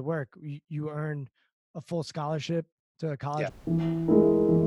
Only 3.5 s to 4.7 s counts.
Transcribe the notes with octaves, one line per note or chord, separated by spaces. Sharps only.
E3
G#3 E4 A#4
E3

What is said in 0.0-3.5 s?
work. You, you earned a full scholarship to college Yeah.